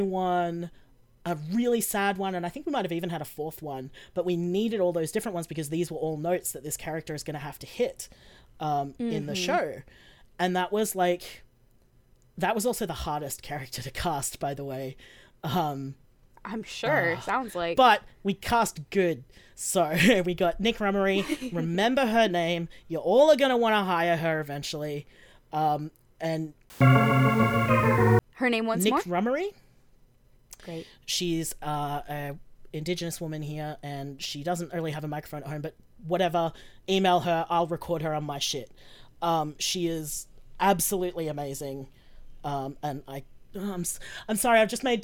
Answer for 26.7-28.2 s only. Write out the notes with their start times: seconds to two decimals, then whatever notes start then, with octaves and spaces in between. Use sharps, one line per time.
26.81 C3 C#5 F5
26.95 A3
27.10 C3
27.25 A3
27.39 A#2 C#5 F5
27.53 A#2
27.68 A#2 C5 D#5
27.83 A#2 A4 C5
27.98 A2 F#4 A#4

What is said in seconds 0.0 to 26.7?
one, a really sad one, and I think we might have even had a fourth one. But we needed all those different ones because these were all notes that this character is going to have to hit um, in the show, and that was like, that was also the hardest character to cast, by the way. Um, I'm sure. Sounds like. But we cast good. So we got Nick Rummery. Remember her name. You all are going to want to hire her eventually. Um, and